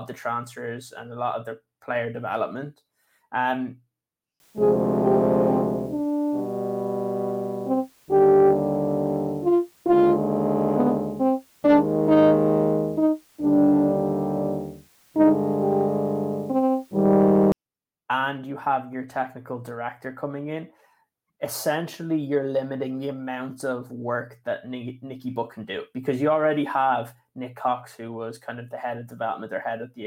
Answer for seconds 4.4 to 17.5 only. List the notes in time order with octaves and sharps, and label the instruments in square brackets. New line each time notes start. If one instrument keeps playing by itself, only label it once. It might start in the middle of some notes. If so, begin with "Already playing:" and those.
[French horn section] D2 C3 F3 G#3 G#4
G4
C4
D4
B2 G3
C4
D#2 D3 G3 G4
F4
D#2 D3 G#3 F4
B3
C4
D#2 D#3 G#3 D4
D#4
D#4
D#2 D3 G3 D4
G2 D3 G#3 D#4
G4
C4
G#2 D#3 G3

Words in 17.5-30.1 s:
and you have your technical director coming in, essentially you're limiting the amount of work that Nicky Butt can do because you already have Nick Cox, who was kind of the head of development or head of the